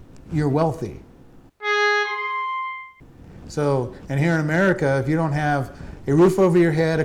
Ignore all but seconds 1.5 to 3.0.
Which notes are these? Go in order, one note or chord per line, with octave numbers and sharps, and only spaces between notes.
G#4
C6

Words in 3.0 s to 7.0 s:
So, and here in America, if you don't have a roof over your head, a